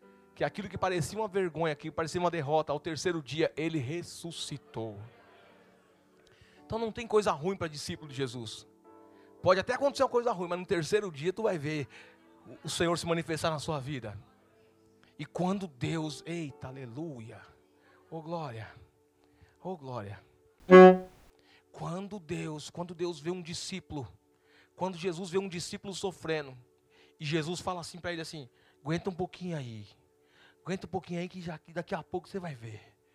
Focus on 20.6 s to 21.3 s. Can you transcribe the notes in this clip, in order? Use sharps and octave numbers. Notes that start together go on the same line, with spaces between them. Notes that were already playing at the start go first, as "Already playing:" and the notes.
F#3